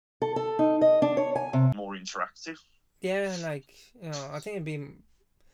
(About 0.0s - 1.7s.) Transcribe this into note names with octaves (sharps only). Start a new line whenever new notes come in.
A4
A4
D#4
D#5
D4
C#5
G#5
C3